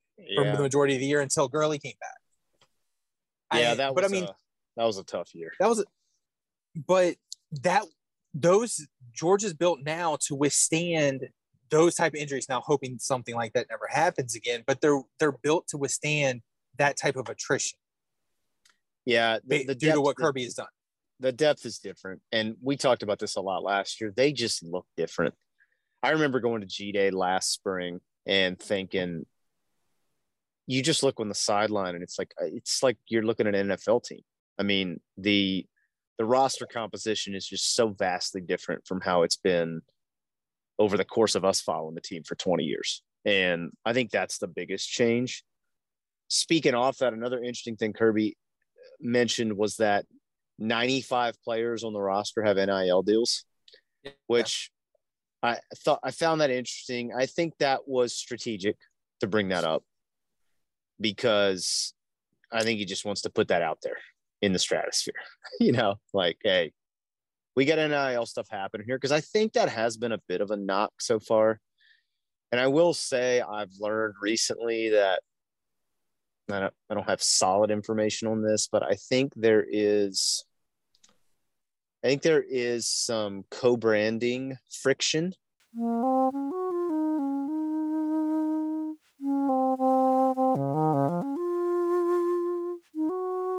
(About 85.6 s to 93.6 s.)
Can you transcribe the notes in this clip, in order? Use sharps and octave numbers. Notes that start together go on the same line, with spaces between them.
A#3
C4
C#4
F#4
F4
D#4
C#4
D#4
C#4
C4
C4
C4
C#3
D#3
C#3
F3
C#4
F4
D#4
F#4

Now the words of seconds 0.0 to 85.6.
yeah. for the majority of the year until Gurley came back. Yeah, I, that was. But I mean, a, that was a tough year. That was, a, but that those Georgia's built now to withstand those type of injuries. Now, hoping something like that never happens again, but they're they're built to withstand that type of attrition. Yeah, the, the due depth, to what Kirby has done. The depth is different, and we talked about this a lot last year. They just look different. I remember going to G Day last spring and thinking, you just look on the sideline and it's like it's like you're looking at an NFL team. I mean, the the roster composition is just so vastly different from how it's been over the course of us following the team for 20 years. And I think that's the biggest change. Speaking off that, another interesting thing Kirby mentioned was that 95 players on the roster have NIL deals, yeah. which I thought I found that interesting. I think that was strategic to bring that up because I think he just wants to put that out there in the stratosphere. you know, like, hey, we got NIL stuff happening here because I think that has been a bit of a knock so far. And I will say I've learned recently that I don't, I don't have solid information on this, but I think there is I think there is some co-branding friction